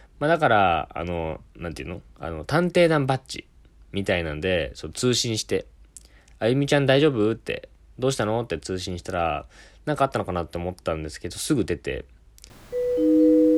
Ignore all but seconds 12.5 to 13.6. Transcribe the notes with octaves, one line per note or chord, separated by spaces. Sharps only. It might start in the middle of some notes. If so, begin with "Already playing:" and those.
B4
D#4
B4